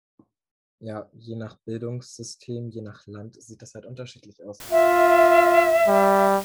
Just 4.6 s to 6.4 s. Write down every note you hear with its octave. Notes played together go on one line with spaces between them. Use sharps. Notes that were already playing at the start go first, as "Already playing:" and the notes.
F4 E5
G3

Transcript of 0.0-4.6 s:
ja, je nach Bildungssystem, je nach Land sieht das halt unterschiedlich aus.